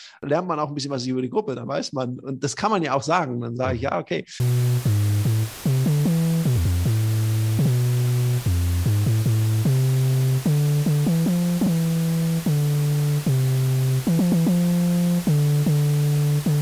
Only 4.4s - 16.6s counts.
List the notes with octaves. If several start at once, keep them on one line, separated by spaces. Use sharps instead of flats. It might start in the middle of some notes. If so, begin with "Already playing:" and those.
Already playing: B2
G#2
A2
C3
D3
E3
B2
E2
F2
A2
C3
B2
F2
G#2
A2
A2
C3
D3
D3
E3
F3
F3
E3
D3
C3
E3
F3
E3
F3
D3
D3
D3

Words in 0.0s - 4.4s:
Dann lernt man auch ein bisschen was über die Gruppe, dann weiß man, und das kann man ja auch sagen. Dann sage ich, ja, okay,